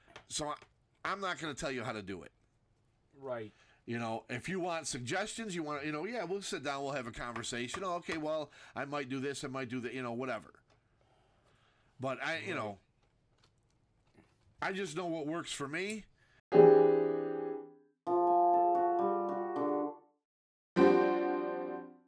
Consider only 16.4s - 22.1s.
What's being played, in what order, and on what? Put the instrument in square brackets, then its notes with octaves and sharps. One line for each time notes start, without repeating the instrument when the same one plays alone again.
[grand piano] E3 C4 D4 G4 G#4
[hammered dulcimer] F3
G#5
A4
F#4
G3
F#4
D3
[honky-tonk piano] F3 G3 C4 D4 F#4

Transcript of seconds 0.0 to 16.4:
So I, I'm not going to tell you how to do it. Right. You know, if you want suggestions, you want, you know, yeah, we'll sit down, we'll have a conversation. Oh, okay, well, I might do this, I might do that, you know, whatever. But I, you know, I just know what works for me.